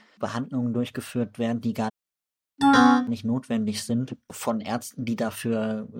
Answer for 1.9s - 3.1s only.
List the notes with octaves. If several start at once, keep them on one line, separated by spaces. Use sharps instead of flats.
C#4 A5
B3 C4